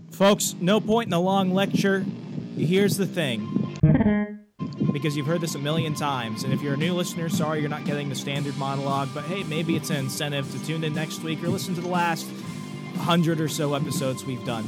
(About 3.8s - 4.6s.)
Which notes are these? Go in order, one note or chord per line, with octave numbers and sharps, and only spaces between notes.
D#3
G#3
C4
A3
G#3